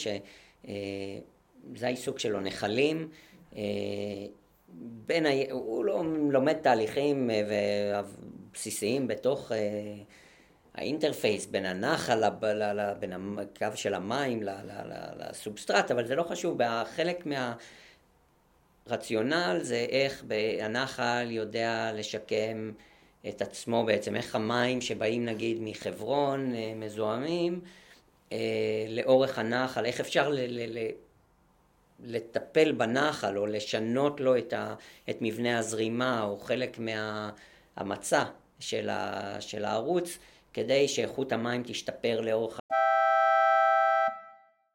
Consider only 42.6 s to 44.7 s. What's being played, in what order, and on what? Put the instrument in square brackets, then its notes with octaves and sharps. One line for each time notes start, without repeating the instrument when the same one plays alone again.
[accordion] E5 G5